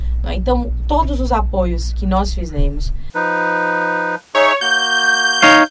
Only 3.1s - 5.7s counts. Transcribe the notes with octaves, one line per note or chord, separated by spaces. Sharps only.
F3 D#4 B4
D#4 G#4 C#5 E5
A#3 F#4 G6
D#4 C#5 F5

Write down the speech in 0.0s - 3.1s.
É? Então, todos os apoios que nós fizemos,